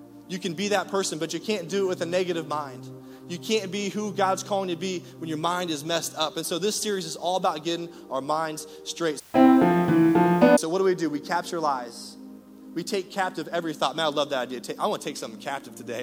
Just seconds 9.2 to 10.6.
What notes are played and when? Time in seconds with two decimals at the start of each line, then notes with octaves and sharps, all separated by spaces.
9.34 C4 E4
9.61 F3
9.88 E3
10.15 F3
10.41 B3 D4